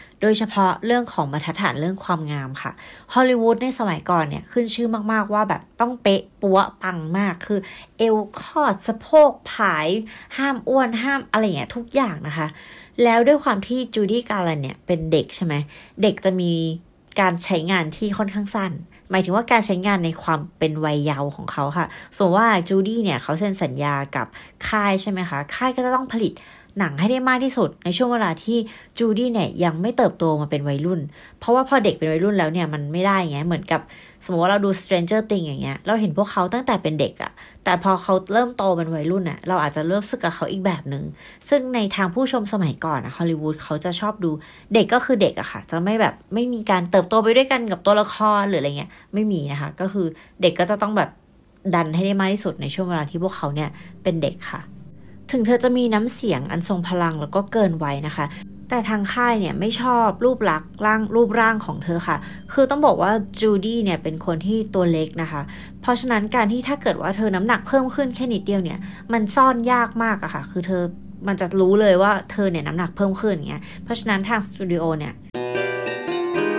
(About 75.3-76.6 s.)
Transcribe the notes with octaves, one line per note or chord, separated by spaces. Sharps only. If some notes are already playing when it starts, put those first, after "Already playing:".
B2
G4 D5 F5
A5 A#5
F4 F#5
G#3 D#4 G4 B4